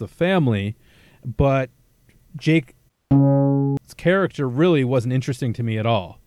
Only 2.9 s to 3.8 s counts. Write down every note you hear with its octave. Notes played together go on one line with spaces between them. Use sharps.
C#3 C#4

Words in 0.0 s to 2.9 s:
of the family. But Jake's